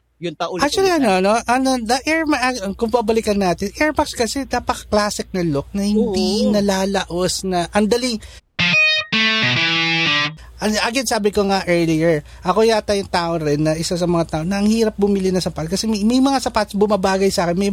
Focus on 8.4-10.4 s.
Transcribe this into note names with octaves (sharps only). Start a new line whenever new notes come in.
F3
D#5
A3
B2
E3
D3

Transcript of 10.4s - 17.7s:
again, sabi ko nga earlier, ako yata yung tao rin na isa sa mga tao na ang hirap bumili ng sapat kasi may, may mga sapatos bumabagay sa akin, may